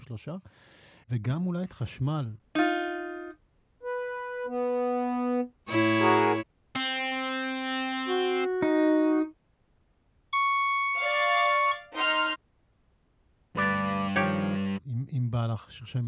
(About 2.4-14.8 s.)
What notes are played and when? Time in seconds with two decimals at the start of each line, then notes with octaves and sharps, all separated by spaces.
2.55 D#4 F4
3.83 B4
4.47 B3
5.68 A2 E4 C#5
5.99 F#4 G#4 A#4
6.76 C4
8.08 F#4
8.62 D#4
10.33 C#6
10.99 D5 F5
11.95 D#4 C6 F6
13.56 D2 G2 B4 D5
14.16 D#3 F3 G4 C#5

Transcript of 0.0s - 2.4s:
שלושה. וגם אולי את חשמל